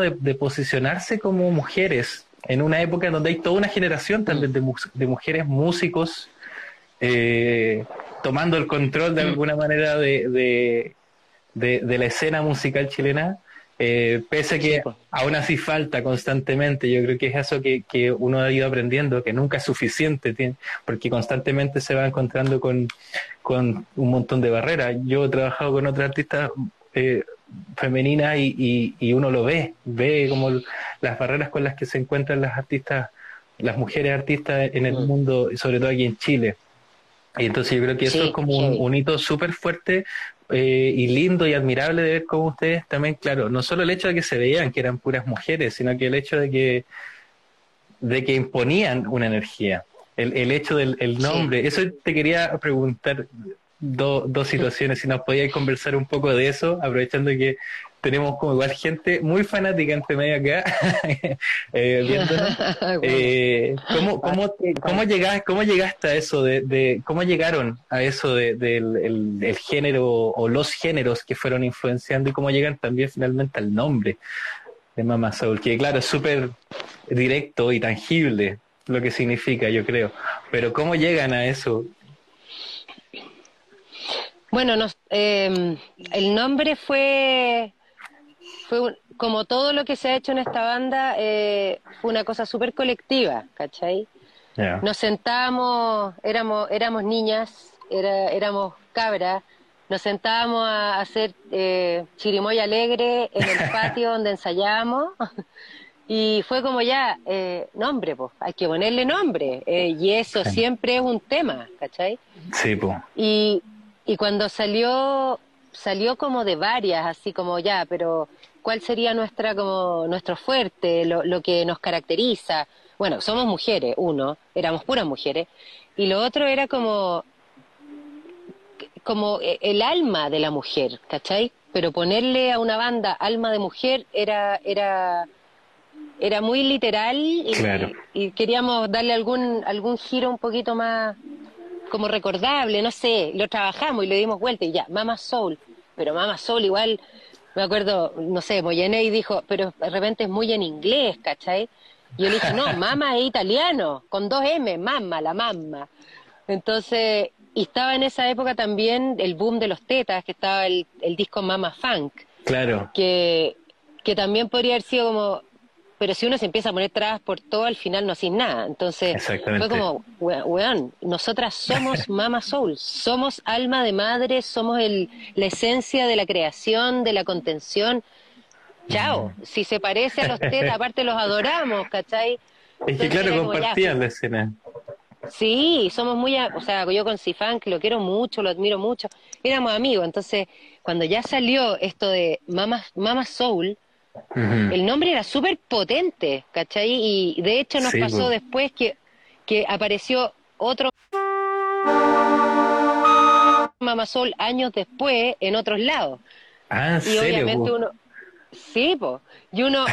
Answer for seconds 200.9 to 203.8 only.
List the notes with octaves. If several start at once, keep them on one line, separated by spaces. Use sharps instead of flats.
G4
A#3 D4
D#6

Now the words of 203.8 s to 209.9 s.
Mama Soul años después en otros lados. Ah, y obviamente uno, sí, po, y uno,